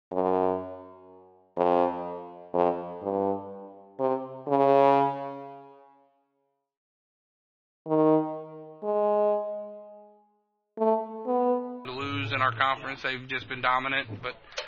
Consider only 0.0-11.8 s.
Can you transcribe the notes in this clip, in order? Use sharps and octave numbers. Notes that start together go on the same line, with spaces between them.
F#2
F2
F2
G2
C3
C#3
D#3
G#3
A3
B3